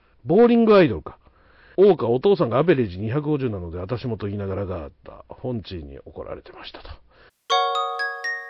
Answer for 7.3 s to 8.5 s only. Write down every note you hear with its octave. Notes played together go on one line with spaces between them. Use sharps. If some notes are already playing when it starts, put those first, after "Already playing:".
A#4 C#5 F#5 C#6
D#6
G#6
A#6